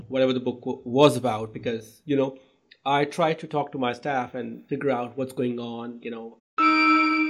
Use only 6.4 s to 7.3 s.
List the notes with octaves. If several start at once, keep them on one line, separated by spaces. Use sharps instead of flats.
D#4 E6 D7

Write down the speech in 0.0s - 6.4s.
whatever the book w- was about, because, you know, I try to talk to my staff and figure out what's going on, you know,